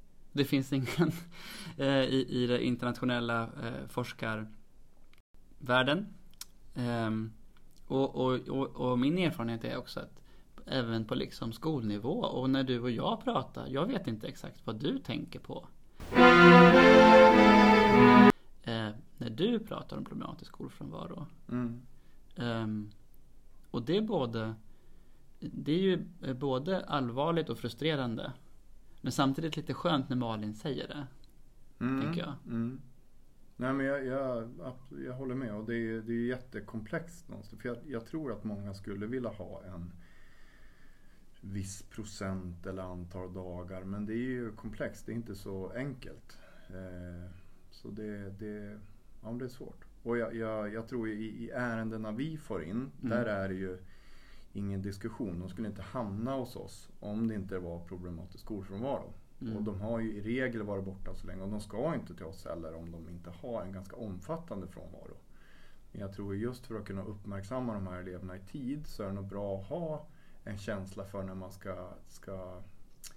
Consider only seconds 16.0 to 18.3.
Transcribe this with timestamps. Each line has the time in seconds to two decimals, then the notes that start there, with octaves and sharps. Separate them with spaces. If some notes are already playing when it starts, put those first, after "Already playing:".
16.16 F3 B3 F4 B4
16.74 A3 C4 F4 A4 C5
17.33 G#3 B3 E4 A4
17.91 B2 G#3 B3